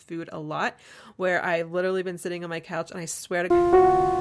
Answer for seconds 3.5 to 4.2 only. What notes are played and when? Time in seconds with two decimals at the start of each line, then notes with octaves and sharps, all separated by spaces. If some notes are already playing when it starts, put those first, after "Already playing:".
Already playing: F4
3.73 F#4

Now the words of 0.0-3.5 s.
food a lot, where I've literally been sitting on my couch and I swear to